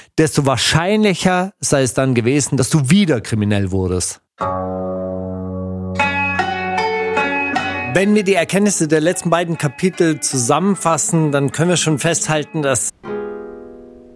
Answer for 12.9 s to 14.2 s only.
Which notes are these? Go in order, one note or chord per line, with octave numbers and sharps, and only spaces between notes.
G#3 B3 F4 G4